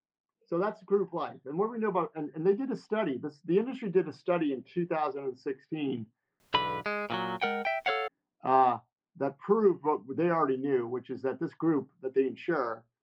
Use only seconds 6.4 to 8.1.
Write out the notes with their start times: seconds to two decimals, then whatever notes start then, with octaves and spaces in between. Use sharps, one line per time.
6.54 B1 E2 D3 B4 B5
6.86 G#3
7.10 A#2 D#3 F#3
7.41 G#3 A#4 F#5 G5
7.65 E5 G5
7.86 A4 B4 C#5 F5 F#5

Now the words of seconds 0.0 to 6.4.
So that's group life. And what we know about? And, and they did a study. This the industry did a study in 2016